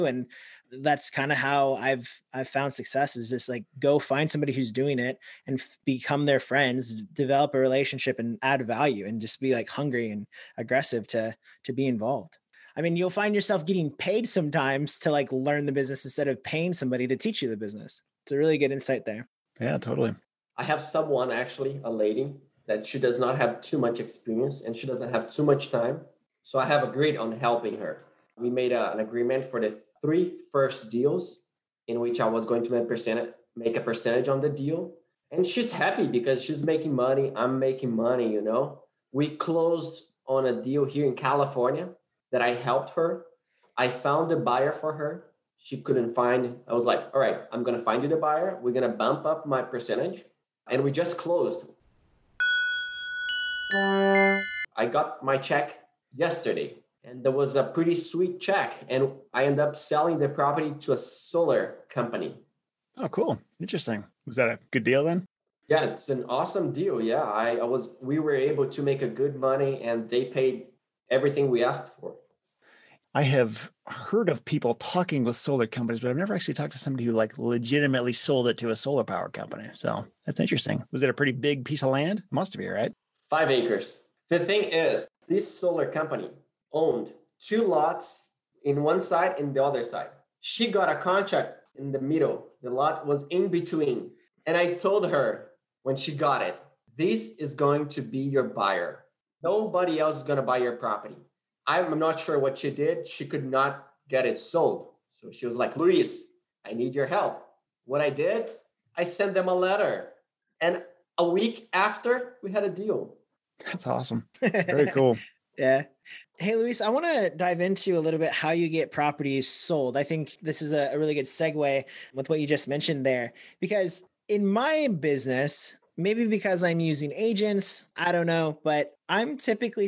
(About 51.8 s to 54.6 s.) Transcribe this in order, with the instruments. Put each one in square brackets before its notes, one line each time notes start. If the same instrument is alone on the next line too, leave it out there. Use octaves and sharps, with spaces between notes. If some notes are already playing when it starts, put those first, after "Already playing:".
[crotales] F#6
F#7
[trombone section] G3 [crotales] A6
[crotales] C7